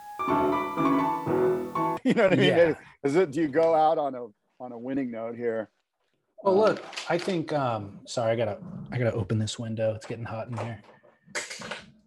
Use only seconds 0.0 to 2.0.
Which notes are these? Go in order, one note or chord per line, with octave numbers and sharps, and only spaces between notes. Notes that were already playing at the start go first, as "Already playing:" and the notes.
Already playing: G#5
D6
E1 D2 D3 A5 C#6
B5 D6
D2 C#3 E3 D6
C#6
B5
A5 C#6
E1 E2 B2
E3 A5 C#6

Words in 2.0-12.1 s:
You know what I mean? Yeah. Is it? Do you go out on a on a winning note here? Well, look, I think. um Sorry, I gotta, I gotta open this window. It's getting hot in here.